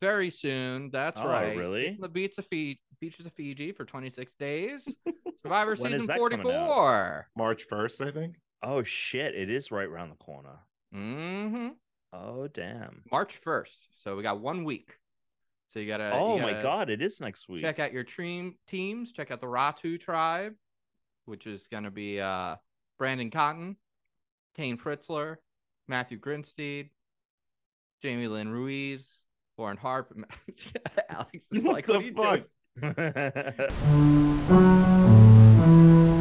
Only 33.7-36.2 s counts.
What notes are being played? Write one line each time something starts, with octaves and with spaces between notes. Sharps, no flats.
D3
F#3
A2
E3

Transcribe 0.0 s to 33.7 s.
very soon. That's Oh, right. really? Hitting The beach of Fiji, beaches of Fiji for 26 days. Survivor season that coming out? 44. March first, I think. oh shit, it is right around the corner. hmm Oh damn. March 1st. So we got one week. So you gotta. oh you my gotta god, it is next week. Check out your team teams. Check out the Ratu tribe, which is gonna be uh Brandon Cottom, Kane Fritzler, Matthew Grinstead, Jaime Lynn Ruiz, Lauren Harpe. Alex is like, what, What are you the fuck? doing?